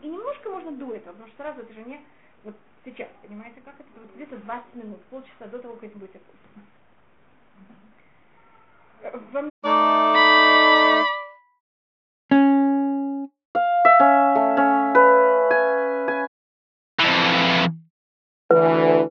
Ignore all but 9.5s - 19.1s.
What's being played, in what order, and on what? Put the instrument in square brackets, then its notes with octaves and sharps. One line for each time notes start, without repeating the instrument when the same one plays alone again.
[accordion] A3 D#4 [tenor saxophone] D5
[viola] B5
[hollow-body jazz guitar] C#4
[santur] F5
E5
C#4
A3
C#4
B4
G#5
G#5
[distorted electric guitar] F2 E3
[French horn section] D2 E3 [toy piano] B4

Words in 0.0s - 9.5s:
и немножко можно до этого, потому что сразу это же не вот сейчас, понимаете, как это? Вот где-то 20 минут, полчаса до того, как этим будете пользоваться. Вам